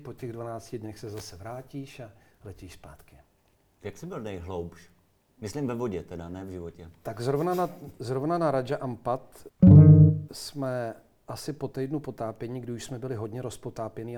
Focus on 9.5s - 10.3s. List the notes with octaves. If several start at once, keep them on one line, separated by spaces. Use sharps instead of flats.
G2 D3 D#3 F#3